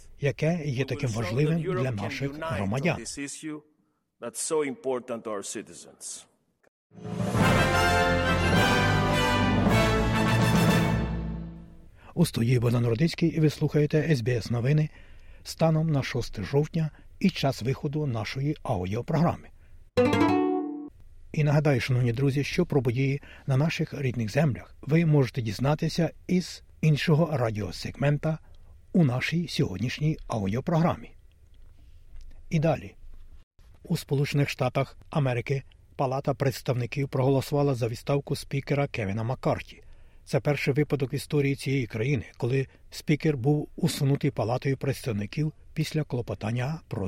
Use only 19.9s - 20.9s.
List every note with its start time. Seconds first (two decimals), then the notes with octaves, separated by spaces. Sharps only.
19.97 B3
20.05 D4
20.13 A#3
20.21 E4
20.28 F#4